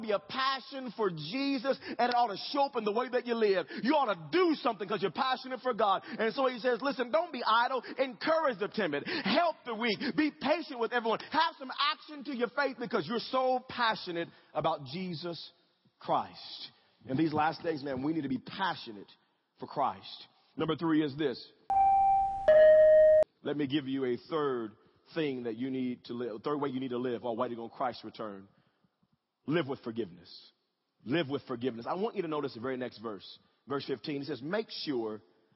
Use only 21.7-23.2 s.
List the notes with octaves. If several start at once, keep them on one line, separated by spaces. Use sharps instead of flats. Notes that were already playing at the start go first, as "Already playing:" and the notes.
Already playing: G5
D#5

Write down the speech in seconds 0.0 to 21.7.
be a passion for Jesus and it ought to show up in the way that you live. You ought to do something because you're passionate for God. And so he says, listen, don't be idle. Encourage the timid. Help the weak. Be patient with everyone. Have some action to your faith because you're so passionate about Jesus Christ. In these last days, man, we need to be passionate for Christ. Number three is this.